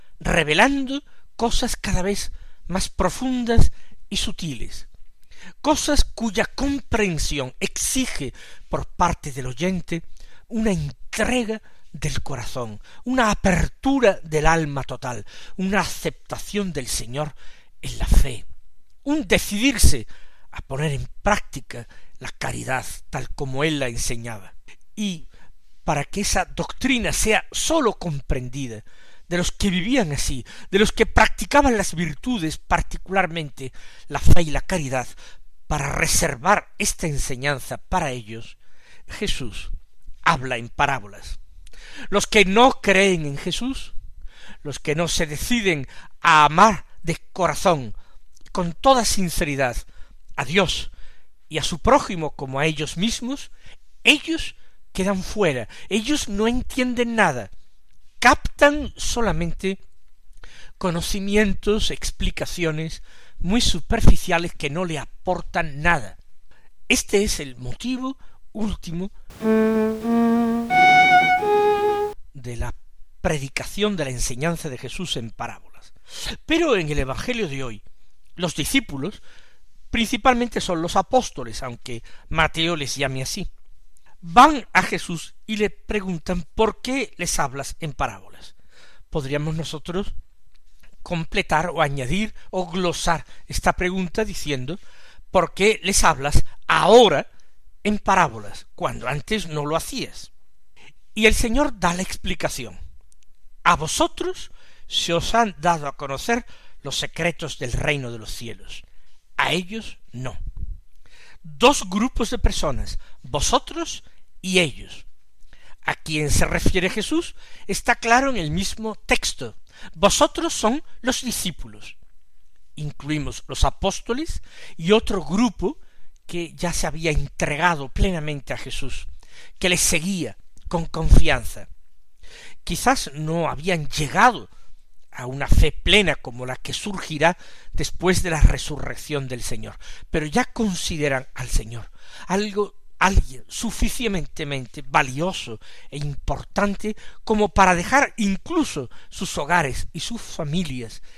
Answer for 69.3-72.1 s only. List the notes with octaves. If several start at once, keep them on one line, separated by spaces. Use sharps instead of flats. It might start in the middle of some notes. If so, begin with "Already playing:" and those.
A3
A#3
F#5
G#4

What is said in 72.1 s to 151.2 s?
de la predicación de la enseñanza de Jesús en parábolas. Pero en el Evangelio de hoy, los discípulos principalmente son los apóstoles, aunque Mateo les llame así. Van a Jesús y le preguntan ¿por qué les hablas en parábolas? Podríamos nosotros completar o añadir o glosar esta pregunta diciendo ¿por qué les hablas ahora en parábolas cuando antes no lo hacías? Y el Señor da la explicación a vosotros se os han dado a conocer los secretos del reino de los cielos, a ellos no. Dos grupos de personas, vosotros y ellos. A quien se refiere Jesús está claro en el mismo texto. Vosotros son los discípulos. Incluimos los apóstoles y otro grupo que ya se había entregado plenamente a Jesús, que le seguía con confianza. Quizás no habían llegado a una fe plena como la que surgirá después de la resurrección del Señor, pero ya consideran al Señor algo alguien suficientemente valioso e importante como para dejar incluso sus hogares y sus familias